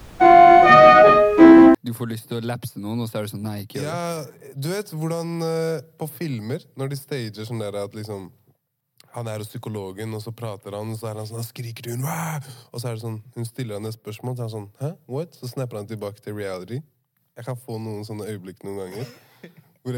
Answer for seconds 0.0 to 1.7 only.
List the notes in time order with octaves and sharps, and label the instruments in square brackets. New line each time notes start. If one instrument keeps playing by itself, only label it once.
[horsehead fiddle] F4 [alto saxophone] F#5
[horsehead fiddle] D#5
[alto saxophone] G#4
[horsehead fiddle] C4 E4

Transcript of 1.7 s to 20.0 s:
Du får lyst til å lapse noen, og så er det sånn Nei, ikke gjør det. Ja, du vet hvordan eh, på filmer, når de stager sånn der at liksom han er hos psykologen, og så prater han, og så er han sånn, han skriker hun, «Wah!» og så er det sånn, hun stiller han et spørsmål, så er han sånn, hæ, what? Så snapper han tilbake til reality. Jeg kan få noen sånne øyeblikk noen ganger, hvor